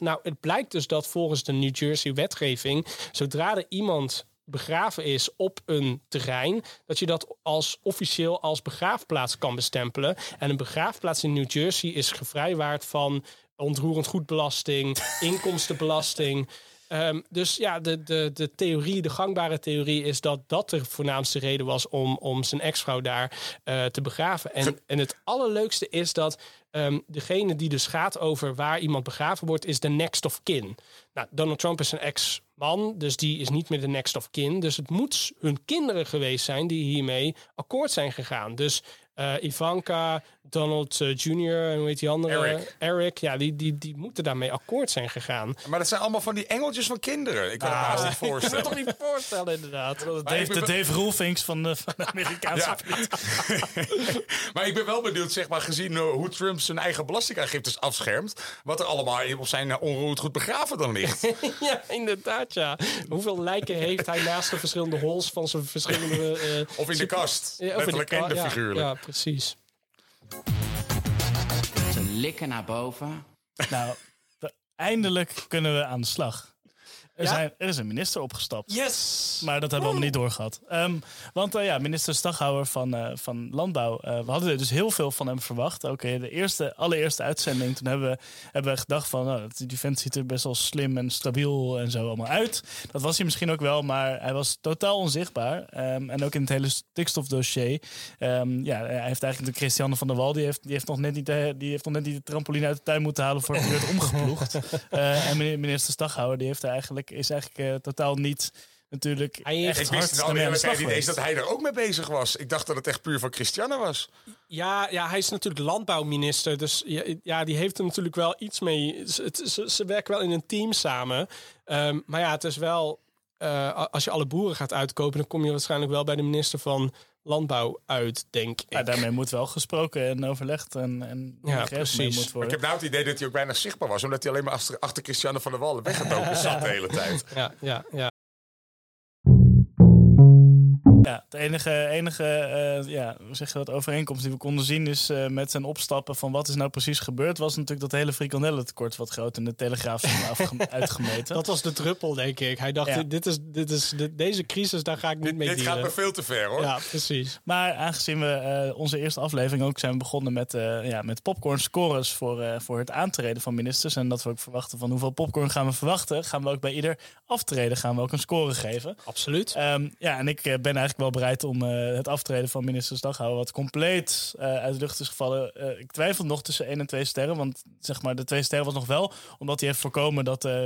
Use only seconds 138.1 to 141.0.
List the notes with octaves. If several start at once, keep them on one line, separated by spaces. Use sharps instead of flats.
F1 B1
D#1 A#1 F3
C#3
A#1 G#2 C#4